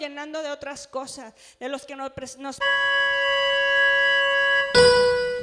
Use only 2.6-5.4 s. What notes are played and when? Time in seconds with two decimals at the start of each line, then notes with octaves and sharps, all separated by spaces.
2.61 C#5 B5
4.75 B4 B5